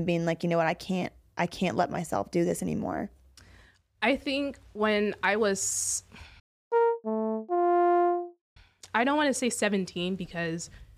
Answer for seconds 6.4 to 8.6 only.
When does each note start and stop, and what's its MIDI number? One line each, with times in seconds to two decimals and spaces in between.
6.72 6.92 70
7.05 7.40 57
7.50 8.27 65